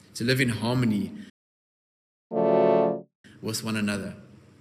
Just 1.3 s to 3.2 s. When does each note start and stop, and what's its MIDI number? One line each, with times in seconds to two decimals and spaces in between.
2.32 2.96 49
2.32 2.96 53
2.32 2.96 54
2.32 2.96 57
2.32 2.96 66
2.32 2.96 74